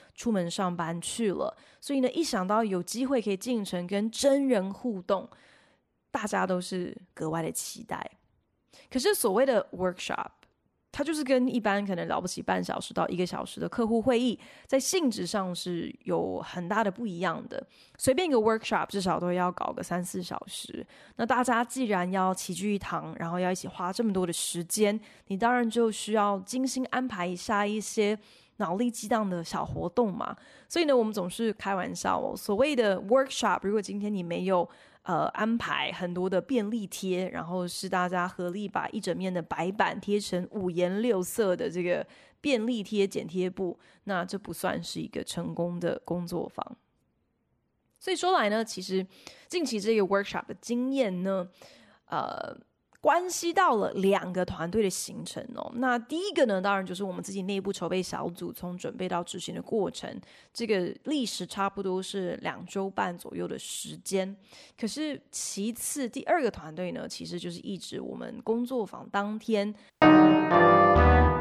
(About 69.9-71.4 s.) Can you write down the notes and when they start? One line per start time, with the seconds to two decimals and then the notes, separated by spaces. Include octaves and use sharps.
70.02 D3 F#3 G3 D#4
70.51 G2 E3 F3 F4 D5
70.96 D#2 B3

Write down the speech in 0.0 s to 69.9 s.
出门上班去了。所以呢一想到有机会可以进城跟真人互动，大家都是格外的期待。可是所谓的 workshop，它就是跟一般可能了不起半小时到一个小时的客户会议，在性质上是有很大的不一样的。随便一个 workshop 至少都要搞个三四小时。那大家既然要齐聚一堂，然后要一起花这么多的时间，你当然就需要精心安排一下一些脑力激荡的小活动嘛。所以呢，我们总是开玩笑哦，所谓的 workshop，如果今天你没有。呃，安排很多的便利贴，然后是大家合力把一整面的白板贴成五颜六色的这个便利贴剪贴布，那这不算是一个成功的工作坊。所以说来呢，其实 近期这个 workshop 的经验呢，呃。关系到了两个团队的形成哦。那第一个呢，当然就是我们自己内部筹备小组从准备到执行的过程，这个历时差不多是两周半左右的时间。可是其次，第二个团队呢，其实就是一直我们工作坊当天，